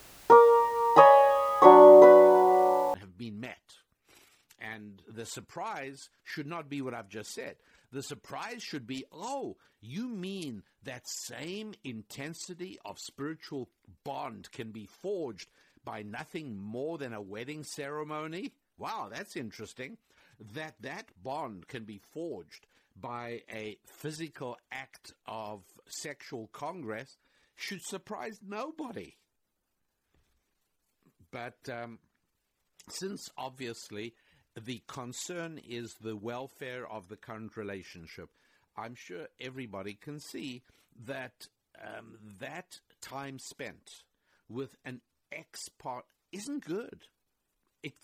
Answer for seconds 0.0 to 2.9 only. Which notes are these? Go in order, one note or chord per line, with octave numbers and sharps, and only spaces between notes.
A#4 D6
C#5 D#5 G#5 B5
F#3 D4 B5 C#6
B4 B5